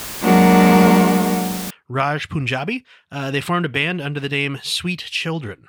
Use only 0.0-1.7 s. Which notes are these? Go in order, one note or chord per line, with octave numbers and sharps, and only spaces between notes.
F#3 G#3 A#3 D4 F#4 A#4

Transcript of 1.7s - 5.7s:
Raj Punjabi. Uh, they formed a band under the name Sweet Children.